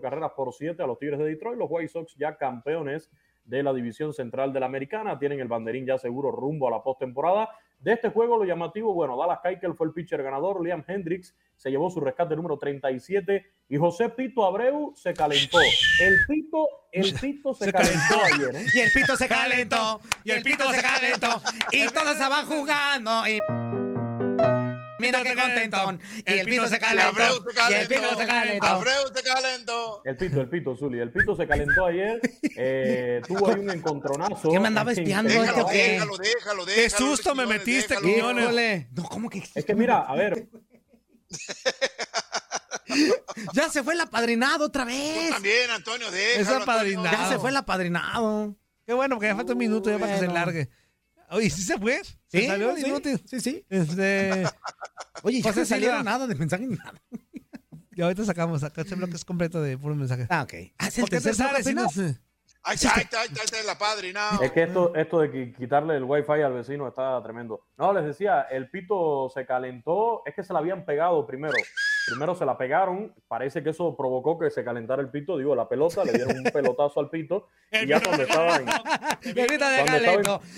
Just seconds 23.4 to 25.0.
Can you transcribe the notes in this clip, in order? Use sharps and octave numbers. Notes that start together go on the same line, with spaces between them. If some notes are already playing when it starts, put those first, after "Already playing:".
Already playing: D#5
A#2
G3 B3
A#2
G3 B3
E5
B2 D#5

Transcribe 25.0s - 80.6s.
mira qué contentón. Y el pito se calentó, Abreu se y el pito se calentó. Abreu se calentó. El Pito, el Pito, Zuli. El Pito se calentó ayer. eh, tuvo ahí un encontronazo. ¿Qué me andaba espiando este Déjalo, déjalo, déjalo, déjalo. Qué susto me metiste, déjalo. Quiñones. No, ¿cómo que? Es que mira, a ver, Ya se fue el apadrinado otra Tú vez. también, Antonio, Es déjalo. apadrinado. Ya se fue el apadrinado. Qué bueno, que ya falta un minuto ya para que se largue. Oye, ¿sí se fue? ¿Se Sí, salió el sí, inútil? sí, sí. Este, Oye, no salieron Silva. nada de mensaje ni nada. y ahorita sacamos, acá este bloque es completo de puro mensaje. Ah, ok. Ah, ¿es el ¿Por qué te sales Ahí está, ahí está, ahí está, ahí está la padre, no. es que esto, esto de qui- quitarle el wifi al vecino está tremendo. No, les decía, el Pito se calentó, es que se la habían pegado primero. Primero se la pegaron, parece que eso provocó que se calentara el Pito, digo, la pelota, le dieron un pelotazo al Pito y ya cuando estaba en, Y el pito se calentó.